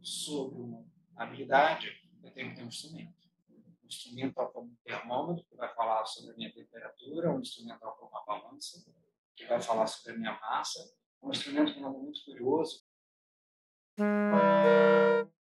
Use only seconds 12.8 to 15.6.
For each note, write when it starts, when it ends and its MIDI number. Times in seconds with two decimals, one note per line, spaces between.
13.98 14.40 56
14.31 15.21 52
14.31 15.21 55
14.64 15.20 70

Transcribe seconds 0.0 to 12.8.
sobre uma habilidade, eu tenho que ter um instrumento instrumental como um termômetro, que vai falar sobre a minha temperatura, um instrumental como uma balança, que vai falar sobre a minha massa, um instrumento que é muito curioso,